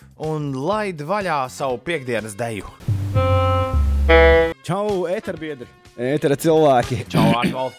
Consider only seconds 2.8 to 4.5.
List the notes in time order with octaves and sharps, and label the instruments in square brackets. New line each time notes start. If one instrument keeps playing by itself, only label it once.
[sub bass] G2
[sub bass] F#2 [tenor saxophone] C4
[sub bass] C#2
[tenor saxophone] E3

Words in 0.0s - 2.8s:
un laid vaļā savu piekdienas deju.